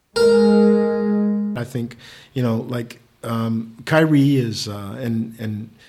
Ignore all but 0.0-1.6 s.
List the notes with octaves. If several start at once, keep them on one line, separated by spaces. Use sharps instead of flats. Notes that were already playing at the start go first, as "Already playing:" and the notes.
G#3 A#4